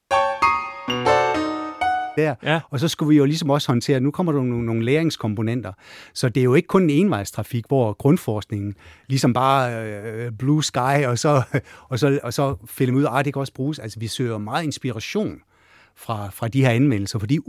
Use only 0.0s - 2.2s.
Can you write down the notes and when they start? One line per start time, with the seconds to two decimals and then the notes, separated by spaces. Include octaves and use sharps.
0.11 C#5 G5 A5 C#6
0.42 A#5 C#6 D#6 C7 D#7
0.88 B2 F7
1.05 F#4 A4 C5 D5
1.34 D#4
1.81 F#5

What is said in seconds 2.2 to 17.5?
der. Ja. Og så skulle vi jo ligesom også håndtere, nu kommer der nogle, nogle læringskomponenter. Så det er jo ikke kun en envejstrafik, hvor grundforskningen ligesom bare øh, blue sky, og så, og så, og så finder ud af, at det kan også bruges. Altså vi søger meget inspiration fra, fra de her anmeldelser, for de